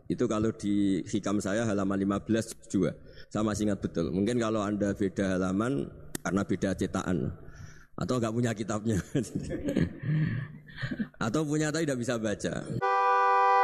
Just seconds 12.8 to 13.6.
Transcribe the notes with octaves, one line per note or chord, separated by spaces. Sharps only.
G4 B4